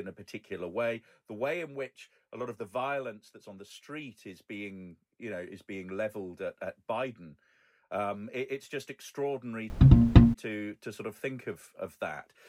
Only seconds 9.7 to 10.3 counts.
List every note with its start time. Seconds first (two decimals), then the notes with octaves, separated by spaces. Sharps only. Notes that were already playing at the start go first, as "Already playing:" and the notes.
9.81 C3
9.91 A#2
10.16 A#2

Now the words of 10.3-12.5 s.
to to sort of think of of that.